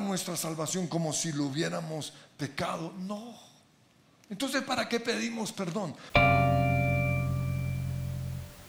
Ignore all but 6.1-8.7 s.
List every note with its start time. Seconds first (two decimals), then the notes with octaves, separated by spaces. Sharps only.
6.15 F1 F#2 C3 D5 F5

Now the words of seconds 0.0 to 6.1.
nuestra salvación como si lo hubiéramos pecado. No. Entonces, ¿para qué pedimos perdón?